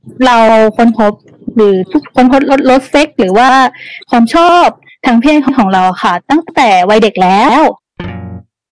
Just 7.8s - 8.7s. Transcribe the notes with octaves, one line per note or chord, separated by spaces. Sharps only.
F#2 A#2 F3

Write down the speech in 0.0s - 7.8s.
เราค้นพบหรือค้นพบลดลดเซ็กหรือว่าความชอบทางเพศของเราค่ะ ตั้งแต่วัยเด็กแล้ว